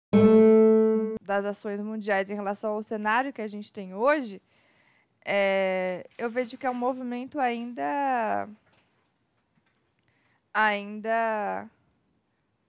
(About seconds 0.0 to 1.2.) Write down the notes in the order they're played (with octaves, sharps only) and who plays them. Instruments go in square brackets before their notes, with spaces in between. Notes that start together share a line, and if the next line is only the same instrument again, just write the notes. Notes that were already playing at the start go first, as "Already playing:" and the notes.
[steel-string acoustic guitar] A3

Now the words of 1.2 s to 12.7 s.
das ações mundiais em relação ao cenário que a gente tem hoje, é, eu vejo que é um movimento ainda ainda